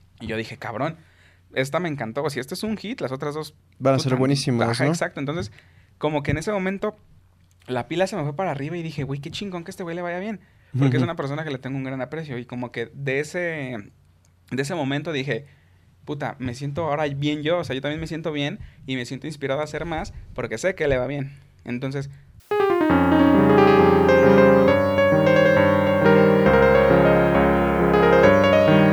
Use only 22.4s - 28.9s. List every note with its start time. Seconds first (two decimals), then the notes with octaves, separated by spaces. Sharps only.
22.51 G#4
22.60 G4
22.70 F4
22.81 D#4
22.89 F2 C#4
23.12 D#4
23.19 C#4
23.34 C#3 G3
23.49 G#4
23.58 G4
23.67 G#4
23.79 F2 G#4
24.09 C5
24.23 C#3 G3
24.38 C5
24.68 G2 C#5
24.98 C#5
25.12 D#3 G3
25.26 C5
25.36 C#5
25.45 C5
25.56 G2 C#5
25.87 C#5
26.01 D#3 G3 A#4
26.15 C5
26.46 C#2 C5
26.53 A#4
26.62 C5
26.75 C#5
26.90 C#3 F3
27.05 D#5
27.35 C#2 C#5
27.79 C#3 F3
27.93 G#4
28.03 A#4
28.13 C5
28.23 G2 C#5
28.44 C#5
28.53 D#5
28.68 D#3 G3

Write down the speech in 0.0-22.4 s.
Y yo dije, cabrón, esta me encantó. Si este es un hit, las otras dos... Van a ser buenísimas, ajá, ¿no? exacto. Entonces, como que en ese momento, la pila se me fue para arriba y dije, güey, qué chingón que este güey le vaya bien. Porque es una persona que le tengo un gran aprecio. Y como que de ese, de ese momento dije, puta, me siento ahora bien yo. O sea, yo también me siento bien y me siento inspirado a hacer más porque sé que le va bien. Entonces,